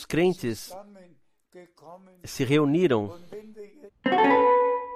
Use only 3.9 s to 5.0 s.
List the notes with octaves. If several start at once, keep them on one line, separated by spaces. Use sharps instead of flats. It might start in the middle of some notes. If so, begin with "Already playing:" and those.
C4
F#4
A4
C#4
B4